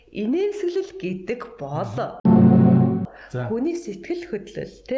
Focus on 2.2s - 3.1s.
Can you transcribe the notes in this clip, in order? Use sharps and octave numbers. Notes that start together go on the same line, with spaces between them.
G#2 C3 F3 F#3 A3